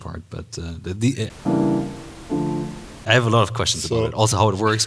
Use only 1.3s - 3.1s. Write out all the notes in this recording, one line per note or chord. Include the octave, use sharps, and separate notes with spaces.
C#3 E3 G3 A#3 D4
D3 F3 A3